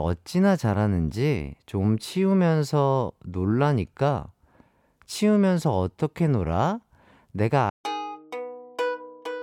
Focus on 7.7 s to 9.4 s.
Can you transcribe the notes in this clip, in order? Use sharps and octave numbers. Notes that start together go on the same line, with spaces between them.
D#3 G#4
B3
D#3 B4
D#3 B4